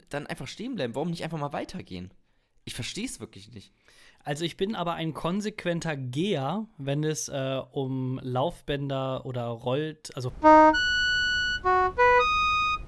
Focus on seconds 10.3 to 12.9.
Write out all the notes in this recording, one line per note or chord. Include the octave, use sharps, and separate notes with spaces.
D#4
F#6
F#4
B4
D#6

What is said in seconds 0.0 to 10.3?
dann einfach stehen bleiben? Warum nicht einfach mal weitergehen? Ich verstehe es wirklich nicht. Also ich bin aber ein konsequenter Geher, wenn es äh, um Laufbänder oder Rollt, also